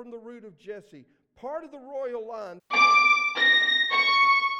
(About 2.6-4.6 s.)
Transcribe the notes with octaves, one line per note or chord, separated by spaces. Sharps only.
D6
A#6
C#6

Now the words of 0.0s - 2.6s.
from the root of Jesse, part of the royal line,